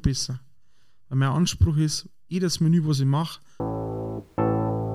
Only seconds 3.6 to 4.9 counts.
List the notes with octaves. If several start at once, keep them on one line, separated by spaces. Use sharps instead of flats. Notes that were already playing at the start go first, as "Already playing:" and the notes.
Already playing: A1 A2 E3
A1 A2 E3 A4